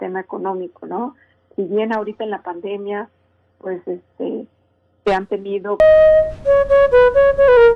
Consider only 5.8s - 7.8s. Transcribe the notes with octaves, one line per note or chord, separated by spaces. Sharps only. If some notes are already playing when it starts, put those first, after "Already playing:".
Already playing: D#5
C#5
C#5
B4
C#5
C#5
B4
A#4